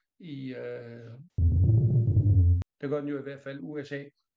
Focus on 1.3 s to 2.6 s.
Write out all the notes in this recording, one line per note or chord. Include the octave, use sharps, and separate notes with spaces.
E2
F2
A2
A#2
A#2
F#2
G2
F2